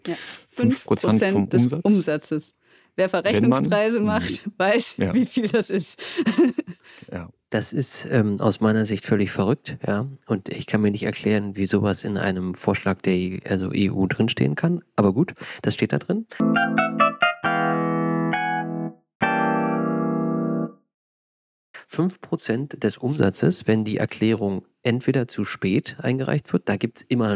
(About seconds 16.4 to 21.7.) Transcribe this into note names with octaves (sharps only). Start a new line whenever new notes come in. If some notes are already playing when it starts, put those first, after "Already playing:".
Already playing: E3 A3 C4
F5 G5
E5 F#5
D5 E5
D#5 F5
E3 G#3 B3 F5 G5
F#5 G#5
E3 G3 A#3 C#4 G5 A5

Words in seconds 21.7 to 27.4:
Fünf Prozent des Umsatzes, wenn die Erklärung entweder zu spät eingereicht wird, da gibt's immer